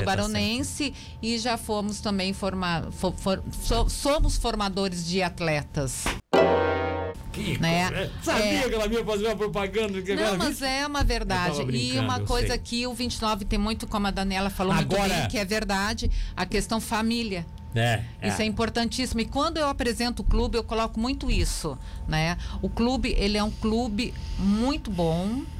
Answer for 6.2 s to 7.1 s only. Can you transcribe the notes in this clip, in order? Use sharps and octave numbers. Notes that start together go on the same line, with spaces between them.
F2 D#3 C#4 G4 A#4 B4 E5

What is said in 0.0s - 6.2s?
tá tubaronense e já fomos também formar, fo- for- so- somos formadores de atletas.